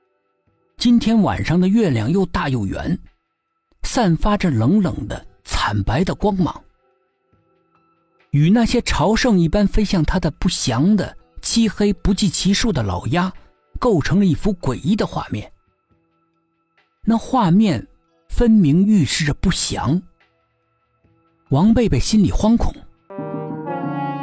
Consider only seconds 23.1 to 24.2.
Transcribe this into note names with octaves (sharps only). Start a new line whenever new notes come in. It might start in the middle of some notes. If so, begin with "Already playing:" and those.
Already playing: G3
D#3
D#3
D#3
F3 C#4
D3